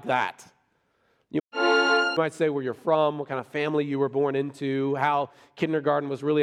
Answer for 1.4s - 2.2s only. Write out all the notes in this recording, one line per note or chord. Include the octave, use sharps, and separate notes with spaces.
C#4 F4 A4 F6